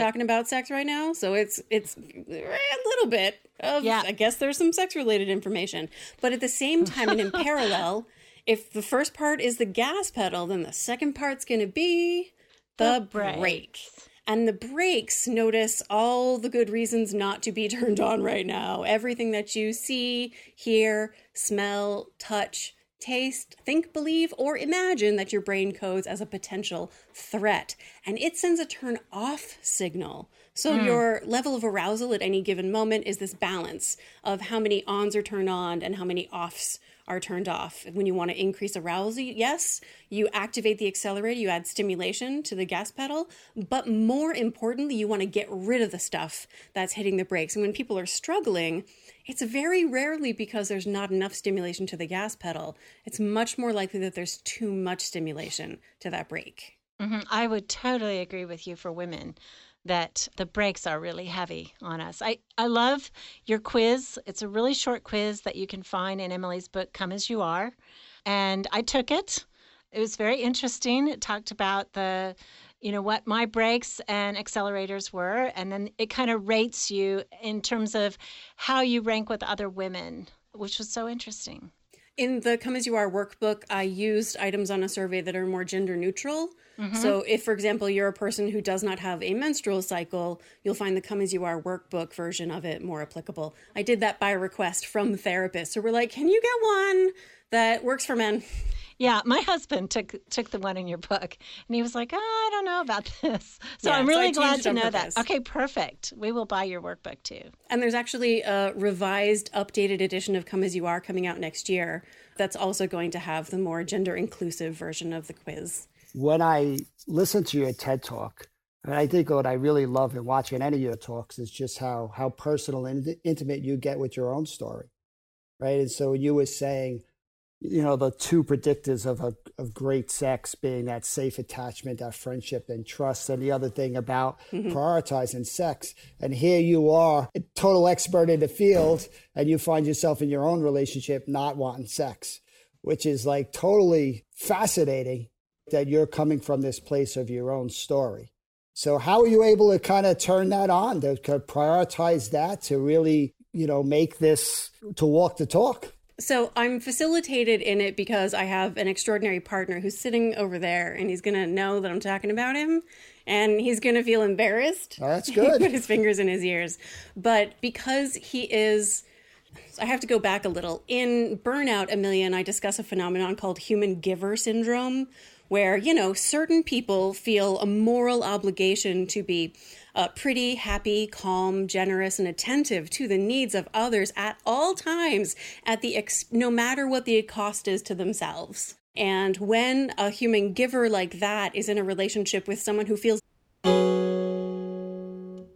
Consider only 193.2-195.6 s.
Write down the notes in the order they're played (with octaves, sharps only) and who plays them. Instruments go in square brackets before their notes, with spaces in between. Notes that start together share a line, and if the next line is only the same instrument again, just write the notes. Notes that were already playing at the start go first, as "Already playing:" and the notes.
[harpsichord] F#3 C#4 G#4 B4